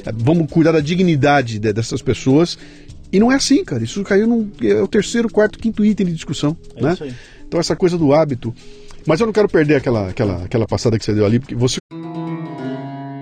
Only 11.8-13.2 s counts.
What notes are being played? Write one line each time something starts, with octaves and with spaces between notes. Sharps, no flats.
E3
F3
E3
D#3
C#3
C3
C#3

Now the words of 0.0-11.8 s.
vamos cuidar da dignidade dessas pessoas. E não é assim, cara. Isso caiu no. É o terceiro, quarto, quinto item de discussão. É né? Então, essa coisa do hábito. Mas eu não quero perder aquela, aquela, aquela passada que você deu ali, porque você